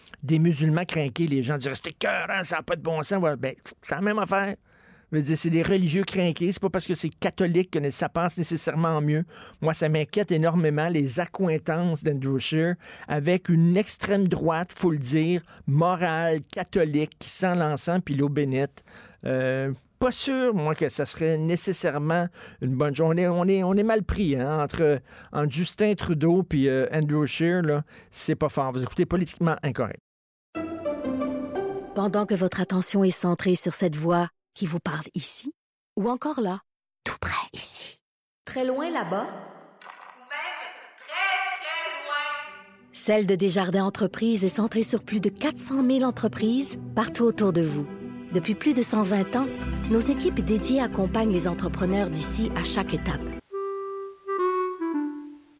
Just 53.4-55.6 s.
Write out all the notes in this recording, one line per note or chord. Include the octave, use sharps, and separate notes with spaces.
G4
G4
F#4
E4
D4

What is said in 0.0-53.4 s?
des musulmans craqués, les gens diraient c'était cœur, ça n'a pas de bon sens. Ben, c'est la même affaire. C'est des religieux craqués. C'est pas parce que c'est catholique que ça pense nécessairement mieux. Moi, ça m'inquiète énormément les accointances d'Andrew Scheer avec une extrême droite, faut le dire, morale, catholique, qui sent l'encens puis l'eau bénite. Euh, pas sûr, moi, que ça serait nécessairement une bonne chose. On est, on est, on est mal pris hein, entre, Justin Trudeau et euh, Andrew Scheer. Là, c'est pas fort. Vous écoutez politiquement incorrect. Pendant que votre attention est centrée sur cette voix qui vous parle ici, ou encore là, tout près ici, très loin là-bas, ou même très, très loin, Celle de Desjardins Entreprises est centrée sur plus de 400 000 entreprises partout autour de vous. Depuis plus de 120 ans, nos équipes dédiées accompagnent les entrepreneurs d'ici à chaque étape